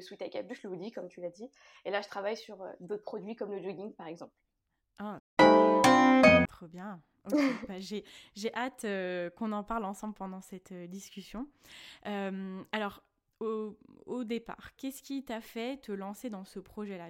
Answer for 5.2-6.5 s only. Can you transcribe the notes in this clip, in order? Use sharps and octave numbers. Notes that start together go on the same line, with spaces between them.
G3 A3 D#4 C5 G#5 B5
C4 D4 F4
F2 B3 D#5 G#6 C#7